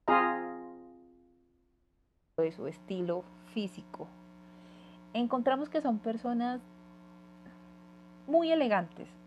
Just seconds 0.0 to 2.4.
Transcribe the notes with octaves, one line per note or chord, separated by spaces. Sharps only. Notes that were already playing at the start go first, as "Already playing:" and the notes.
C4 F4 G#4 D#5 F5 A#5